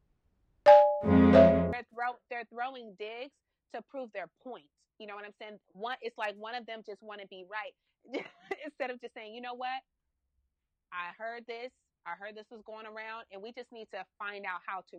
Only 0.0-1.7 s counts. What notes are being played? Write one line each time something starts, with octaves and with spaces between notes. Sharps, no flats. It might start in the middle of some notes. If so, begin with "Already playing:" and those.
D5 G#5
F2 G#3
C5 C#5 E5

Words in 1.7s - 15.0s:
they're throw they're throwing digs to prove their point. You know what I'm saying? One it's like one of them just want to be right instead of just saying, you know what? I heard this. I heard this was going around, and we just need to find out how to